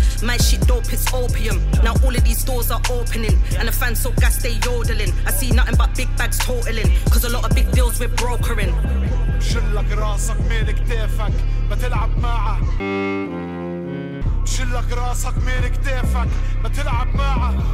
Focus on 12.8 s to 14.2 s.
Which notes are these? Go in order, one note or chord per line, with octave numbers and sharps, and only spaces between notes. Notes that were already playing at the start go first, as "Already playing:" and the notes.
Already playing: G2 G3
F2 F3
C#3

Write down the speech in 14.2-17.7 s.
بشلك راسك من كتافك ما تلعب معه